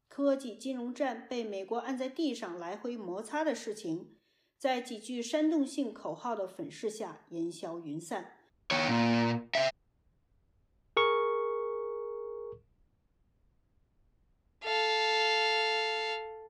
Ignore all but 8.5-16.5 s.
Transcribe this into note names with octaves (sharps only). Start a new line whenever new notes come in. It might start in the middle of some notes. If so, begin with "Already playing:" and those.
D#3 C#5
A#2
C5 E5
G#4 A#4 C#6
A4 F5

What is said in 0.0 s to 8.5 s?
科技、金融战被美国按在地上来回摩擦的事情，在几句煽动性口号的粉饰下烟消云散，